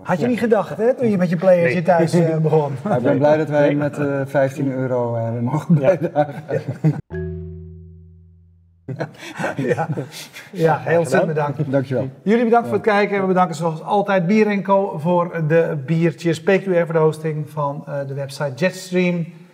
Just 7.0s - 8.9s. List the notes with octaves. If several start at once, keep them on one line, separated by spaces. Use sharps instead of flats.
F2 E3 F#4 G#6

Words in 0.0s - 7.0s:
Had je niet gedacht, hè, toen je met je players hier thuis eh, begon? Maar ik ben blij dat wij met eh 15 euro eh, mogen bijdragen.